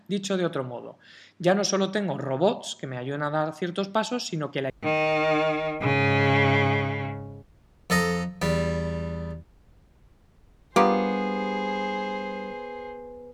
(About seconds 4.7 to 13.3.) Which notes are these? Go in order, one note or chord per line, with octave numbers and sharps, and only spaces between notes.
D#3
G#2 C#3
F2 A4 D#5 A#5
E2 G3
G3 A#3 B3 D4 F4 G4 G#4 C5